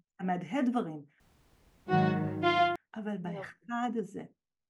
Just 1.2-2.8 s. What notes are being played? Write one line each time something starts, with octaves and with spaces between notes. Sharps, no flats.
G#2 D#3 F#3 F#4
F4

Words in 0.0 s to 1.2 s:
אתה מהדהד דברים,